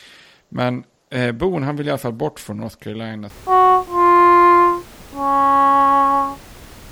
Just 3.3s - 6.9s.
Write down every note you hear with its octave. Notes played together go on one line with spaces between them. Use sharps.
F#4
F4
C#4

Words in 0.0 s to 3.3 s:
Men eh, Boone han vill i alla fall bort från North Carolina.